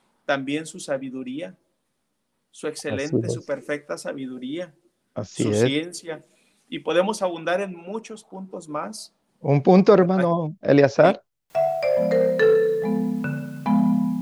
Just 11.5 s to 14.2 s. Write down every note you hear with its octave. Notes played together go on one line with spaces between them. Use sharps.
D3 E5 F#5
C5 D5
F3 G#3 B3
A#4 C5
D3 A4 B4
F3 G#3 B3
D3
F3 G#3 B3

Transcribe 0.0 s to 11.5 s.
También su sabiduría, su excelente, su perfecta sabiduría, su ciencia. Y podemos abundar en muchos puntos más. Un punto, hermano Eleazar,